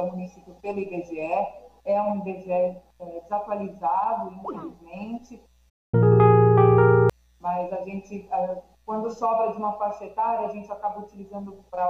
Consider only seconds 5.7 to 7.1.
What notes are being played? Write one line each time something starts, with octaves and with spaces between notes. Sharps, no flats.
A#2 F3 A#4
G#4
G4
G#4
G4
A#4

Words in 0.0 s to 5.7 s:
ao município pelo IBGE. É um IBGE é, desatualizado, infelizmente,